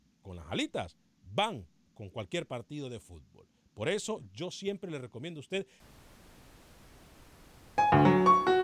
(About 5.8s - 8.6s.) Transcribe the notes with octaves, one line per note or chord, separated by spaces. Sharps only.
G#5
D2
F#3
C#6
F#4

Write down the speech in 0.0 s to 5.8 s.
con las alitas, van con cualquier partido de fútbol. Por eso yo siempre le recomiendo a usted